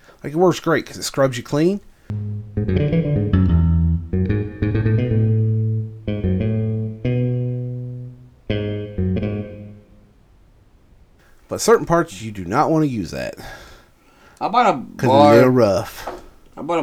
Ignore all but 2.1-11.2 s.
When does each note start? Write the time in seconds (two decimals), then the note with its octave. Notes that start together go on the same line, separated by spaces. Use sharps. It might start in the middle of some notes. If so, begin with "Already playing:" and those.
Already playing: G#2
2.57 G#2
2.68 F#2
2.76 C#3
2.80 D3
2.92 E3
3.05 D3
3.16 G#2
3.33 F#2
3.49 E2
4.13 F#2
4.29 G#2
4.62 G#2
4.75 A2
4.85 A2
4.98 B2
5.11 A2
6.08 G#2
6.24 F#2
6.40 A2
7.05 B2
8.50 G#2
8.98 F#2
9.16 A2
9.22 G#2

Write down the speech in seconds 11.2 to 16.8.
But certain parts you do not want to use that I bought a because they're bar. rough. I bought a